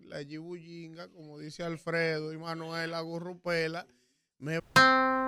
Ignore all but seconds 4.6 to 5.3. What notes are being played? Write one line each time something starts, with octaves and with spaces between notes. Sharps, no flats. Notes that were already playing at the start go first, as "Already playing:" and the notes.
C4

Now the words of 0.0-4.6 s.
la Yibullinga, como dice Alfredo y Manuel Agurrupela, me